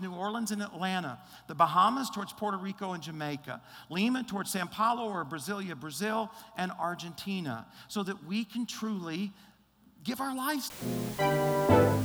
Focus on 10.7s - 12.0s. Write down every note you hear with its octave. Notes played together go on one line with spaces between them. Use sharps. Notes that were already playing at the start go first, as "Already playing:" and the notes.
B2 F3 G#3
D3 D#3 G3 B3 G5 B5
G#1 D3 F3 C4 E4 A4 B4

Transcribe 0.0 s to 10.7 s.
New Orleans and Atlanta. The Bahamas towards Puerto Rico and Jamaica. Lima towards Sao Paulo or Brasilia, Brazil, and Argentina. So that we can truly give our lives